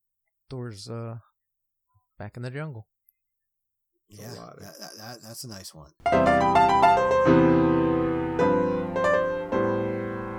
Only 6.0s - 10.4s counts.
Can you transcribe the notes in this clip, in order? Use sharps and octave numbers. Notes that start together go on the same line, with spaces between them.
F5
E2 C3 G3 C5 E5
D5 F5
G5 B5
F5 A5
G5 B5
F5 A5
C5
C5
E2 C3 E3 B3
G2 F3 C4 B4
C5
D5
C5
A2 G3 B3 C5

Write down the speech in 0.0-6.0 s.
Thor's uh back in the jungle. Yeah, that, that, that- that's a nice one.